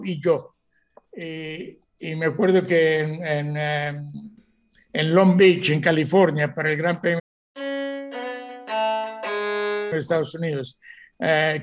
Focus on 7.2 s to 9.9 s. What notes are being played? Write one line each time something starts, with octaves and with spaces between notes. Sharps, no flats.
C#4
B3
A3
G#3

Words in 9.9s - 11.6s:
de Estados Unidos, eh,